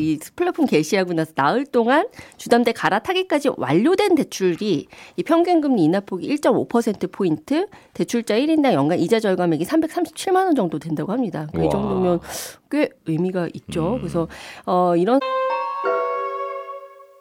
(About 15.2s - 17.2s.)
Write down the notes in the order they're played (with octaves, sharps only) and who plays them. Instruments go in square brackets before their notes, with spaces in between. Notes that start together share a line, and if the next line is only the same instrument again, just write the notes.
[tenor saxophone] C5
[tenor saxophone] C#5 [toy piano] A#5
[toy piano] G4 B4 E5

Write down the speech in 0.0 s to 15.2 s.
이 플랫폼 게시하고 나서 나흘 동안 주담대 갈아타기까지 완료된 대출이 이 평균 금리 인하폭이 1.5% 포인트, 대출자 1인당 연간 이자 절감액이 337만 원 정도 된다고 합니다. 그러니까 이 정도면 꽤 의미가 있죠. 음. 그래서 어 이런